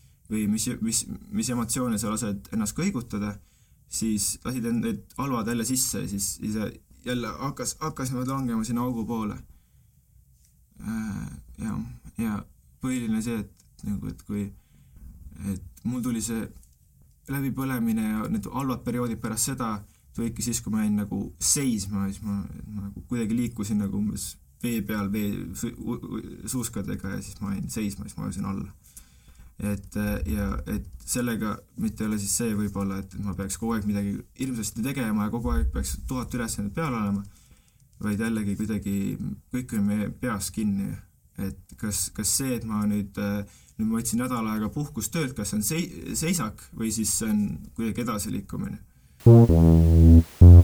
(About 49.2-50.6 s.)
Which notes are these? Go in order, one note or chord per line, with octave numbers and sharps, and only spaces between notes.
A#2
E2
F2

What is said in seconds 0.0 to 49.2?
või mis, mis, mis emotsioone sa lased ennast kõigutada, siis lasid end need halvad jälle sisse ja siis, siis jälle hakkas, hakkasime langema sinna augu poole. ja, ja põhiline see, et nagu, et kui, et mul tuli see läbipõlemine ja need halvad perioodid pärast seda tulidki siis, kui ma jäin nagu seisma, siis ma, ma nagu kuidagi liikusin nagu umbes vee peal vee su, suuskadega ja siis ma jäin seisma, siis ma vajusin alla. Et ja et sellega mitte ei ole siis see võib-olla, et ma peaks kogu aeg midagi hirmsasti tegema ja kogu aeg peaks tuhat ülesannet peal olema, vaid jällegi kuidagi kõik on meie peas kinni et kas, kas see, et ma nüüd, nüüd ma võtsin nädal aega puhkust töölt, kas see on sei-, seisak või siis see on kuidagi edasiliikumine.